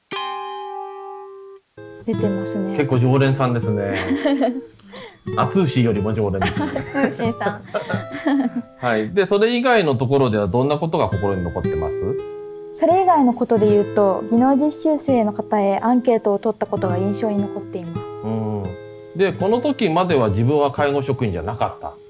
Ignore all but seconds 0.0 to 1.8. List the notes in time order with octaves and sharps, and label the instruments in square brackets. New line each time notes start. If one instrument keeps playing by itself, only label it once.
[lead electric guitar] G4 C6 [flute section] G5 G#5